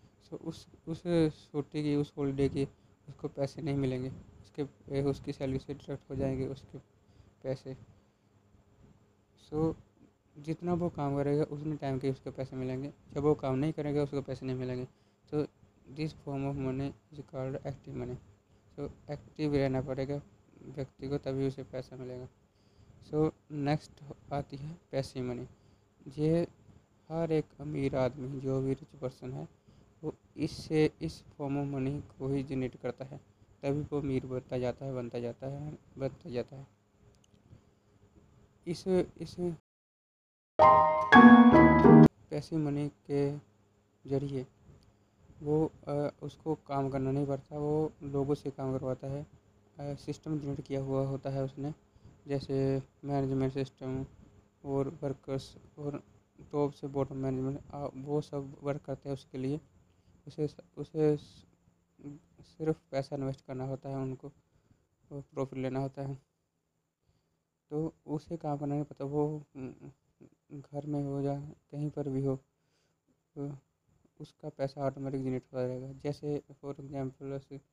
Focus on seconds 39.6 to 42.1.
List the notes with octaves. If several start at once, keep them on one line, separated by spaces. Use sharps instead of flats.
D#5 G5 A#5 C6
A#3 B3 G#5 C#6 G#6
D#2 E4 D#5 B5
D#3 G#3 A#3 G4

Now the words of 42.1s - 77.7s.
पैसे मनी के ज़रिए वो उसको काम करना नहीं पड़ता। वो लोगों से काम करवाता है। सिस्टम जनरेट किया हुआ होता है उसने। जैसे मैनेजमेंट सिस्टम और वर्कर्स और टॉप से बॉटम मैनेजमेंट वो सब वर्क करते हैं उसके लिए। उसे उसे सिर्फ़ पैसा इन्वेस्ट करना होता है उनको। प्रॉफिट लेना होता है। तो उसे काम करना नहीं पता वो घर में हो या कहीं पर भी हो तो उसका पैसा ऑटोमेटिक जनरेट हो जाएगा। जैसे फॉर एग्जांपल